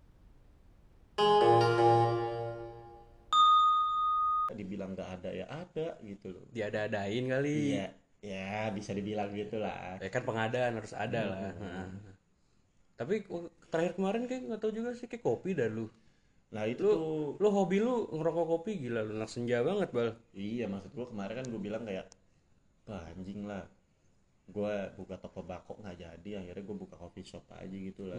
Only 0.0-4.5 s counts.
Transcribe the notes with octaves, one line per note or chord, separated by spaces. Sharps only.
G#3
A#2
A#4
A#2
D#6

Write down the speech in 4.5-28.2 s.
Dibilang nggak ada ya ada gitu loh. Diada-adain kali. Iya, ya bisa dibilang gitu lah. ya kan pengadaan harus ada lah. Nah. tapi terakhir kemarin kayak nggak tahu juga sih kayak kopi dah lu. Nah itu lu tuh, lu hobi lu ngerokok kopi? Gila lu anak senja banget bal. Iya maksud gua kemarin kan gue bilang kayak, anjing lah, gue buka toko bako nggak jadi, akhirnya gue buka coffee shop aja gitu lah.